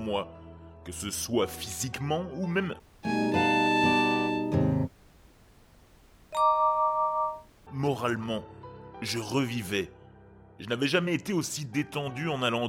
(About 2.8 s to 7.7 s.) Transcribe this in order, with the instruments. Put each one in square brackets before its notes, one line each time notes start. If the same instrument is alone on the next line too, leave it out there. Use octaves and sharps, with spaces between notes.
[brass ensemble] B2 G3 D#4 [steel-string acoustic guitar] A3 [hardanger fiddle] G#5
[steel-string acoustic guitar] B4 F5 F#5 [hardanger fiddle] A5
[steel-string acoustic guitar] B3 D5
D#2 G#2 C3
[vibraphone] D#5 A#5 D6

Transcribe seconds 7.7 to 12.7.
moralement. Je revivais. Je n'avais jamais été aussi détendu en allant au